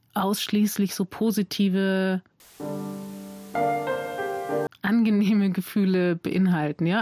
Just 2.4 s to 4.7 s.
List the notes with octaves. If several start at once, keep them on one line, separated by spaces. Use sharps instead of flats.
D3 G3 D4
D3 A#3 D4 F5
C5
G4
D3 A#3 D4 G4